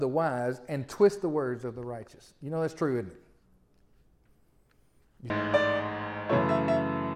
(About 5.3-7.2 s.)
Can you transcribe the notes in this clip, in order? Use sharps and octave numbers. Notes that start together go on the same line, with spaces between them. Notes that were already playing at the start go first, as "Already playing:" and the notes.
Already playing: A1 G#2 G#3
D5
F#2 C#3 E3 A3 C#5
E5
E5